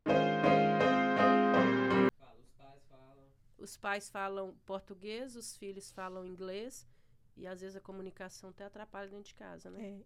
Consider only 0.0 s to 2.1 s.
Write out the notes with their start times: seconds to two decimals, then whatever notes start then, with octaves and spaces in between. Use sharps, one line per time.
0.06 D#3 G#3 C#4 F4 C5
0.43 D#3 G#3 C#4 F4 C5
0.80 G#3 C4 F4 G#4 C5
1.16 G#3 C4 F4 G#4 C5
1.54 A#2 G3 C4 G4 C5
1.90 A#2 G3 C4 G4